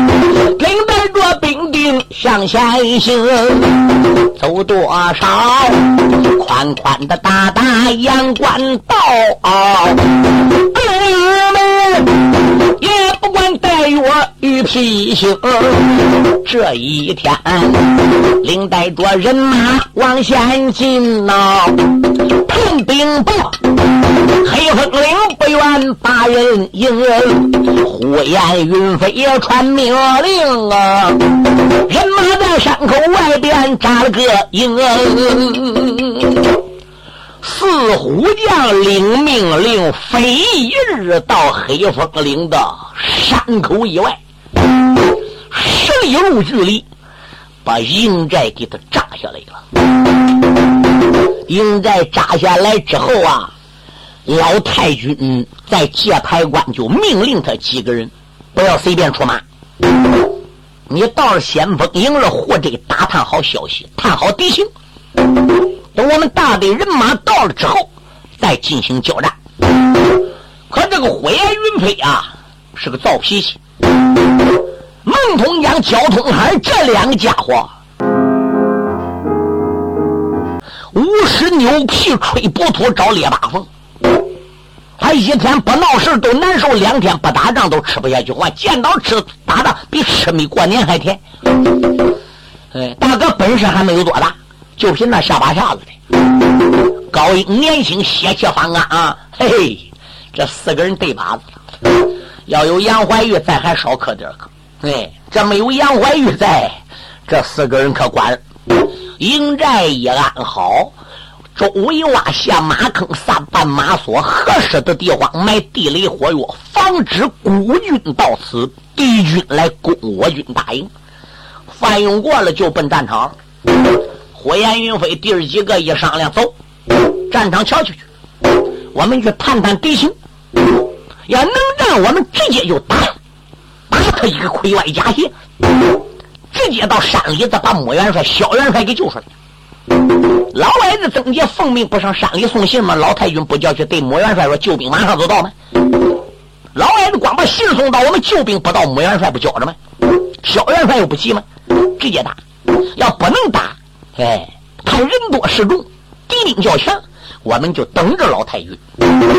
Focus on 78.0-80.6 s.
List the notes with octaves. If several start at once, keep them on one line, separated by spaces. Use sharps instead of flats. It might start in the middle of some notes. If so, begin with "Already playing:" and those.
Already playing: C3 F3 G#3 C4
C3
F3 G#3 C4
F2
D#3 A#3 G#4
F2
D#3 A#3 G#4
F2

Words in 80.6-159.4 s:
无事扭皮吹不脱找列八凤。他一天不闹事都难受，两天不打仗都吃不下去。我见到吃打仗比吃米过年还甜。哎，大哥本事还没有多大，就凭那下巴下子的。高英年轻，血气方刚啊！嘿嘿，这四个人对把子了。要有杨怀玉在，还少磕点儿哎，这没有杨怀玉在，这四个人可管。营寨一安好，周围挖下马坑，撒绊马索，合适的地方埋地雷火药，防止孤军到此，敌军来攻我军大营。翻用过了就奔战场。火焰云飞弟儿几个一商量，走，战场瞧瞧去，我们去探探敌情。要能战，我们直接就打，打他一个盔外假鞋，直接到山里再把穆元帅、小元帅给救出来。老矮子曾杰奉命不上山里送信吗？老太君不叫去对穆元帅说：“救兵马上就到吗？”老矮子光把信送到，我们救兵不到，穆元帅不交着吗？小元帅又不急吗？直接打。要不能打，哎，看人多势众，敌兵较强，我们就等着老太君。